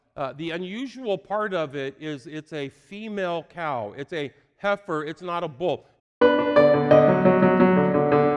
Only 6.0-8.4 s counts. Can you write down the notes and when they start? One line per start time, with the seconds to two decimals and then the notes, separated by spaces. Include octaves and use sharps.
6.21 D4 B4
6.39 D4
6.56 D3 D5
6.74 D3
6.91 D3 D#5
7.08 F#3
7.25 F#3
7.42 F#3
7.60 F#3
7.77 D3
7.94 D3
8.12 D3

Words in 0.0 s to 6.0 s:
uh, the unusual part of it is it's a female cow, it's a heifer, it's not a bull.